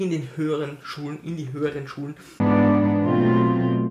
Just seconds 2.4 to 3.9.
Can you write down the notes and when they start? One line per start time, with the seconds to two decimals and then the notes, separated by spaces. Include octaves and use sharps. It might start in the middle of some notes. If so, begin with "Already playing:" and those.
Already playing: G#2 E3 G#3 B3 D4
3.03 B2 F#3 A3 C4 F4